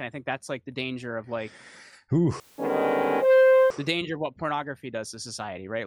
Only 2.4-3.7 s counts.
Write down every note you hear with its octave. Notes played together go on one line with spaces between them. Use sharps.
D3 D#3 G3 G#3 B3 C#4
C5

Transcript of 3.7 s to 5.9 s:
the danger of what pornography does to society, right?